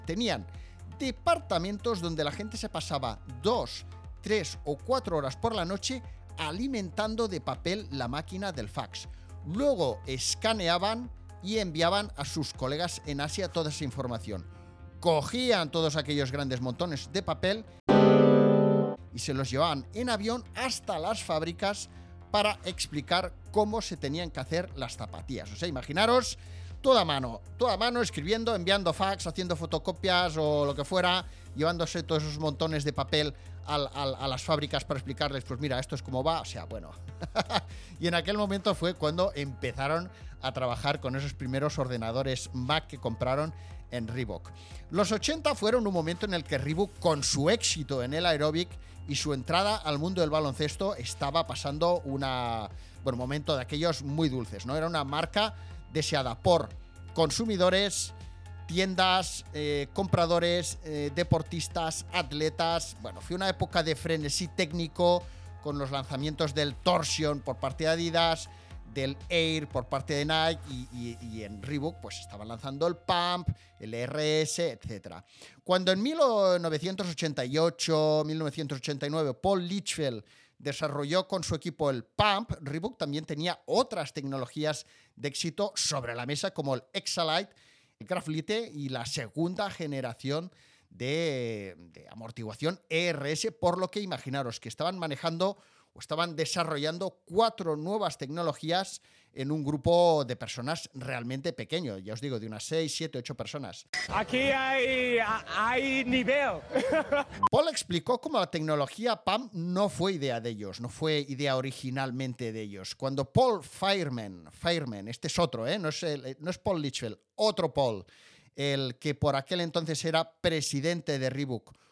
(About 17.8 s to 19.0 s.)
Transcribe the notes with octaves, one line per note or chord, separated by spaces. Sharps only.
D3 G#3 B3 C4 D4 G4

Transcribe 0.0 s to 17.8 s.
Tenían departamentos donde la gente se pasaba dos, tres o cuatro horas por la noche alimentando de papel la máquina del fax. Luego escaneaban y enviaban a sus colegas en Asia toda esa información. Cogían todos aquellos grandes montones de papel